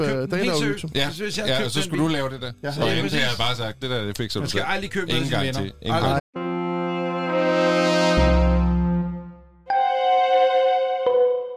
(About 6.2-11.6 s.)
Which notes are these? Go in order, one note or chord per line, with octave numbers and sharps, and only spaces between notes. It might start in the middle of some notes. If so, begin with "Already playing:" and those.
F3 C4
D#4
C2
C5 F#5 G5
B4